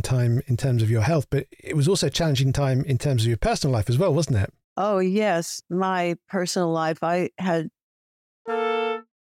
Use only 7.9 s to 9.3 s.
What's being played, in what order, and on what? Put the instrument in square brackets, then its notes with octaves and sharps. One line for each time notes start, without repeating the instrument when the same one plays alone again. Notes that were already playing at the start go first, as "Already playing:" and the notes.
[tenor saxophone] A#3 [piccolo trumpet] A4